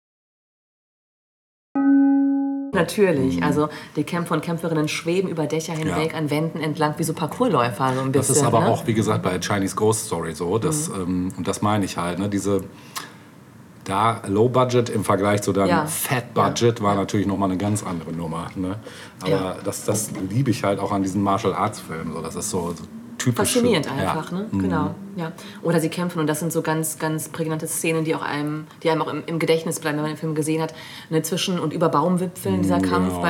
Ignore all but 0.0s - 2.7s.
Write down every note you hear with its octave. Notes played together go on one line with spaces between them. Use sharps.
C#4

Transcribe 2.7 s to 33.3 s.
Natürlich. Also die Kämpfer und Kämpferinnen schweben über Dächer hinweg, Ja. an Wänden entlang, wie so Parkourläufer so ein bisschen. Das ist aber ne? auch, wie gesagt, bei Chinese Ghost Story so. Das, Mhm. ähm, und das meine ich halt. Ne? Diese, da Low Budget im Vergleich zu dann Ja. Fat Budget war natürlich nochmal eine ganz andere Nummer. Ne? Aber Ja. das, das liebe ich halt auch an diesen Martial Arts Filmen. So. Das ist so, so typisch. Faszinierend ja. einfach, ne? Mhm. Genau. Ja. Oder sie kämpfen und das sind so ganz, ganz prägnante Szenen, die auch einem, die einem auch im, im Gedächtnis bleiben, wenn man den Film gesehen hat. Ne, zwischen und über Baumwipfeln, dieser Kampf genau, ja.